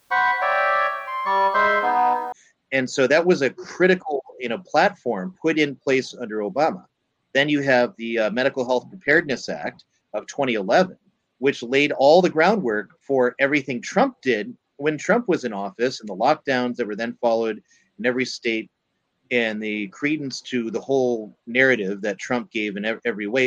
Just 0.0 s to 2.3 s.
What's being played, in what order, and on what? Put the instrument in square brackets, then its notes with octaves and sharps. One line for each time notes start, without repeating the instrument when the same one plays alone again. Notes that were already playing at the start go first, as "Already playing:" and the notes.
[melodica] C5 F#5 B5 C#6
C#5 D5 E5 G5
C6
G3 D5 C#6
G#3 C5 E5 C6
B3 D#4